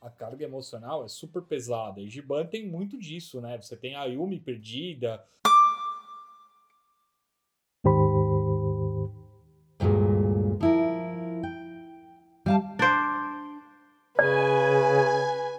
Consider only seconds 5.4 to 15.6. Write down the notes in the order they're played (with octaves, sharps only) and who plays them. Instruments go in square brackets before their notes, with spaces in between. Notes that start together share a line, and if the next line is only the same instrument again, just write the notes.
[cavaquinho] D6
[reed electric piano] D#2 G#2 D#3 G4 C5 B5
[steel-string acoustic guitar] D2 G2 A#2 F#3 G#3
F3 E4 A#4
G5
G3 F5 A5
[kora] D4 C5
[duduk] C#3 [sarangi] B4 [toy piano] D5 [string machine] G#5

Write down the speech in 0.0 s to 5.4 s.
A carga emocional é super pesada. E Giban tem muito disso, né? Você tem a Yumi perdida,